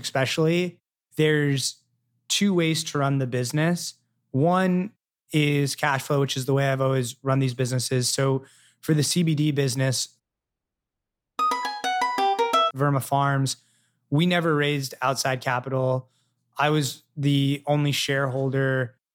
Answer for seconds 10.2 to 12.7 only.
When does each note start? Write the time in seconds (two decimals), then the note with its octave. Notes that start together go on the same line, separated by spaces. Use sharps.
11.39 D#6
11.51 B5
11.65 G#5
11.84 F#5
12.01 B5
12.18 G4
12.39 A#4
12.53 E5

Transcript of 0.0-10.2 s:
especially, there's two ways to run the business. One is cash flow, which is the way I've always run these businesses. So for the CBD business,